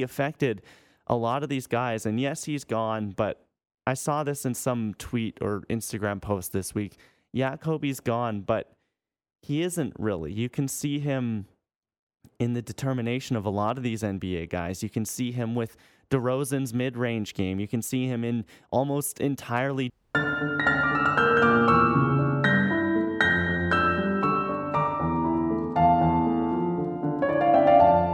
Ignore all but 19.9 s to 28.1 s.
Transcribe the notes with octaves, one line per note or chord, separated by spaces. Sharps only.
D3 F6 A6
D3
A#6
C#4 F6 A6
D6
D3 E6
F6
A#3 E6 G6
G6
A#2 D6 F6
E2 C#6 E6
C#3
D4
G2 G6 A#6
E4
A3
F2 G6 A#6
F2
D4 E6 G6
G3
D3 C#6 E6
D4
D3 A#5 D6
E2
E4
A3
E2 F5 A5
E2
A3
F3
D3
D3
C#5
E4 D5
D5 F5
C#4 E5 G5
D5 F5
F2 F5 A5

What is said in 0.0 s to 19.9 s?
affected a lot of these guys, and yes, he's gone, but I saw this in some tweet or Instagram post this week. Yeah, Kobe's gone, but he isn't really. You can see him in the determination of a lot of these NBA guys. You can see him with DeRozan's mid range game. You can see him in almost entirely